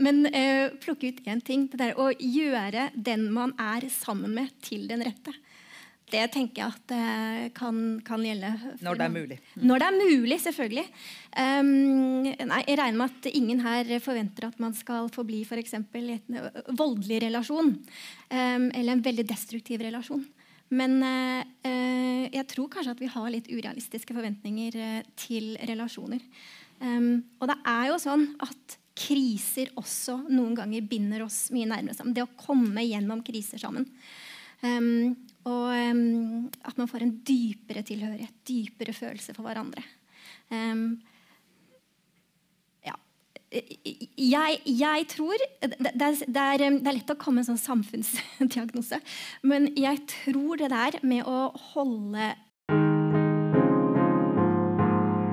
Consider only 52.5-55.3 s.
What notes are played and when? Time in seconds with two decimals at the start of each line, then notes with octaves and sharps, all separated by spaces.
52.69 D#3 G#3 D#4
53.11 D#3 G#3 D#4
53.53 C#3 F3 G#3 C4 D#4
53.95 C#3 F3 G#3 C4 D#4
54.37 G#2 F3 A#3
54.79 G#2 F3 A#3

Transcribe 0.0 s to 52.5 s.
Men plukke ut én ting. Det der å gjøre den man er sammen med, til den rette. Det tenker jeg at det kan, kan gjelde. Når det er mulig. Når det er mulig, selvfølgelig. Um, nei, jeg regner med at ingen her forventer at man skal forbli for eksempel, i en voldelig relasjon. Um, eller en veldig destruktiv relasjon. Men uh, jeg tror kanskje at vi har litt urealistiske forventninger til relasjoner. Um, og det er jo sånn at kriser også noen ganger binder oss mye nærmere sammen. Det å komme gjennom kriser sammen. Um, og um, at man får en dypere tilhørighet, dypere følelse for hverandre. Um, ja. Jeg, jeg tror det, det, er, det, er, lett å komme med en sånn samfunnsdiagnose. Men jeg tror det der med å holde